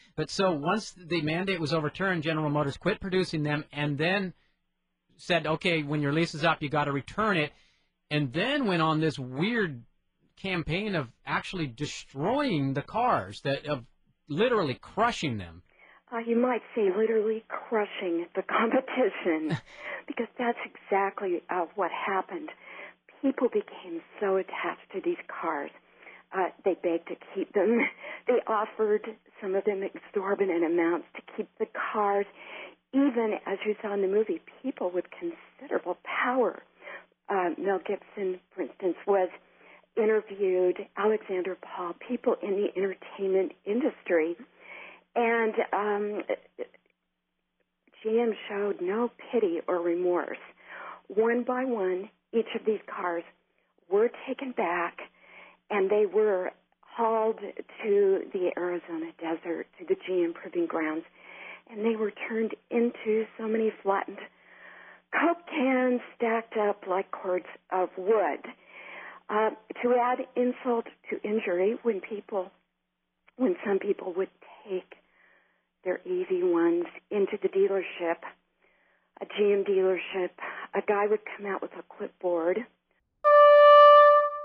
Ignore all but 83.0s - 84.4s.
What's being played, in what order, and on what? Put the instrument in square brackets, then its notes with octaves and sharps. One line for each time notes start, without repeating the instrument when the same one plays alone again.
[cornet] D5